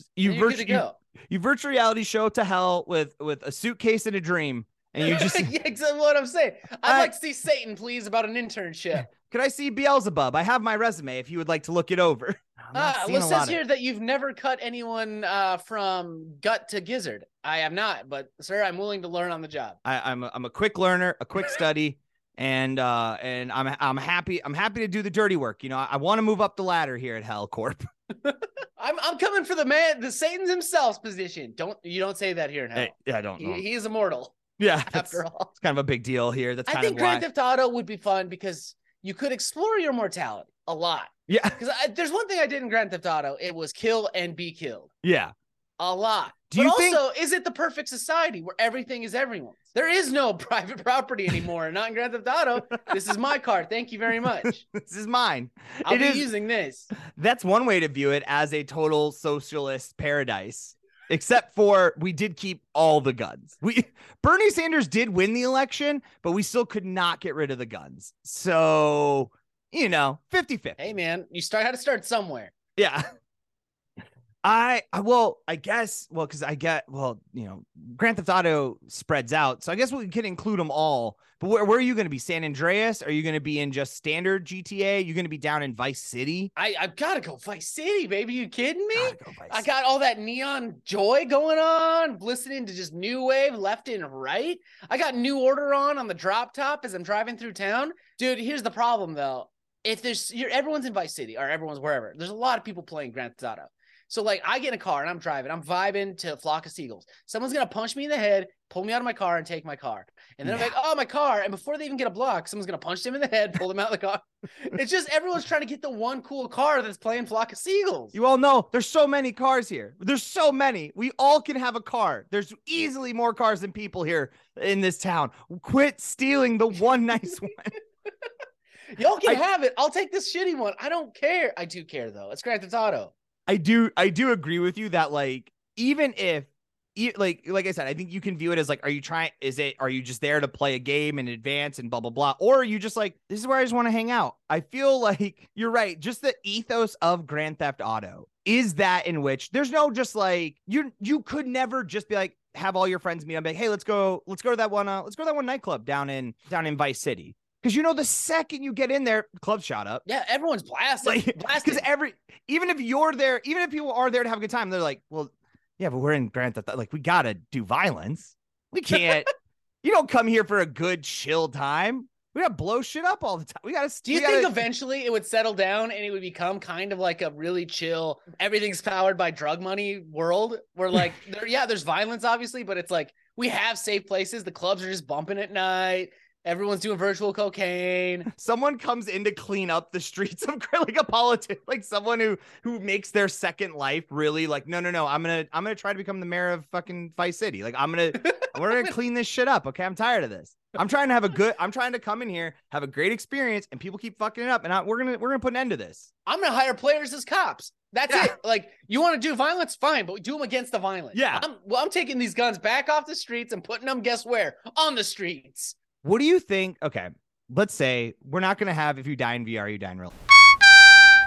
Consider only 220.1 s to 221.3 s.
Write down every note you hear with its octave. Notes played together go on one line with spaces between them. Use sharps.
C#6
G5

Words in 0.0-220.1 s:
You and you're virtu- you, you virtual reality show to hell with with a suitcase and a dream, and you just yeah, exactly what I'm saying. I'd I- like to see Satan, please, about an internship. could I see Beelzebub? I have my resume if you would like to look it over. Uh, seeing well, it says lot of- here that you've never cut anyone uh, from gut to gizzard. I have not, but sir, I'm willing to learn on the job. I, I'm a, I'm a quick learner, a quick study, and uh and I'm I'm happy I'm happy to do the dirty work. You know, I, I want to move up the ladder here at Hell Corp. I'm I'm coming for the man, the Satan's himself's position. Don't you don't say that here in hell. Hey, yeah, I don't know. he, he is immortal yeah, after all. it's kind of a big deal here. That's I think of why. Grand Theft Auto would be fun because you could explore your mortality a lot. yeah, Because there's one thing I did in Grand Theft Auto, it was kill and be killed yeah. A lot. Do but you think- also, is it the perfect society where everything is everyone's? There is no private property anymore. Not in Grand Theft Auto. This is my car. Thank you very much. This is mine. I'll It be is- using this. That's one way to view it as a total socialist paradise. Except for we did keep all the guns. We Bernie Sanders did win the election, but we still could not get rid of the guns. So, you know, 50-50. Hey man, you start how to start somewhere. Yeah. I, I well, I guess, well, because I get, well, you know, Grand Theft Auto spreads out, so I guess we can include them all. But where, where are you going to be? San Andreas? Are you going to be in just standard GTA? you going to be down in Vice City? I I've got to go Vice City, baby. You kidding me? Go I got all that neon joy going on, listening to just new wave left and right. I got new order on on the drop top as I'm driving through town. Dude, here's the problem though. If there's you're, everyone's in Vice City or everyone's wherever, there's a lot of people playing Grand Theft Auto. So like I get in a car and I'm driving, I'm vibing to Flock of Seagulls. Someone's gonna punch me in the head, pull me out of my car, and take my car. And then I'm like, oh my car. And before they even get a block, someone's gonna punch them in the head, pull them out of the car. It's just everyone's trying to get the one cool car that's playing Flock of Seagulls. You all know there's so many cars here. There's so many. We all can have a car. There's easily more cars than people here in this town. Quit stealing the one nice one. Y'all can I- have it. I'll take this shitty one. I don't care. I do care though. It's Grand Theft Auto. I do I do agree with you that like even if like like I said, I think you can view it as like, are you trying? Is it are you just there to play a game in advance and blah blah blah, or are you just like this is where I just want to hang out? I feel like you're right. Just the ethos of Grand Theft Auto is that in which there's no just like you you could never just be like have all your friends meet up, like, hey, let's go let's go to that one uh, let's go to that one nightclub down in down in Vice City. Because you know the second you get in there, the club shot up. Yeah, everyone's blasted. Like, blasted. because every even if you're there, even if people are there to have a good time, they're like, well, yeah, but we're in Grand Theft. Like, we gotta do violence. We can't. you don't come here for a good chill time. We gotta blow shit up all the time. We gotta. Do you think gotta- eventually it would settle down and it would become kind of like a really chill, everything's powered by drug money world where like there, yeah, there's violence obviously, but it's like we have safe places. The clubs are just bumping at night. Everyone's doing virtual cocaine. someone comes in to clean up the streets of like a politician, like someone who who makes their second life really like, no, no, no, I'm gonna I'm gonna try to become the mayor of fucking Vice City. Like, I'm gonna we're gonna clean this shit up. Okay, I'm tired of this. I'm trying to have a good. I'm trying to come in here, have a great experience, and people keep fucking it up. And I, we're gonna we're gonna put an end to this. I'm gonna hire players as cops. That's Yeah. it. Like you want to do violence, fine, but do them against the violence. Yeah. I'm, well, I'm taking these guns back off the streets and putting them. Guess where? On the streets. What do you think? Okay, let's say we're not gonna have if you die in VR, you die in real